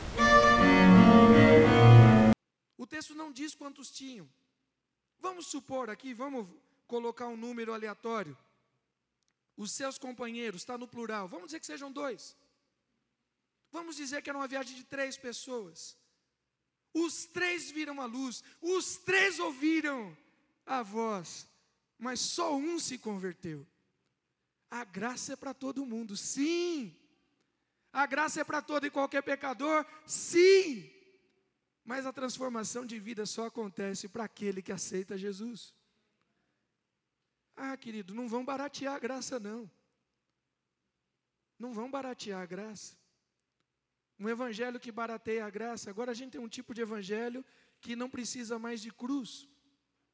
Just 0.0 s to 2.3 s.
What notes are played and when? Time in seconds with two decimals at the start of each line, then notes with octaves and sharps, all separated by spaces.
0.15 A#3 D5
0.59 F#3 C#4
0.92 A2 A#3
1.31 D#3 C#4
1.62 A#2 B3
2.00 A2